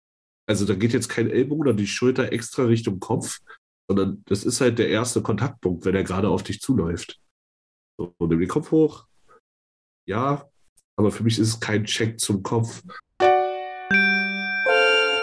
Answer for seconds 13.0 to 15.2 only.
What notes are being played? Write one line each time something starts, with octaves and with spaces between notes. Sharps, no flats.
F#4 D5 F#5
G3 G6 D7
A4 C5 F5 F6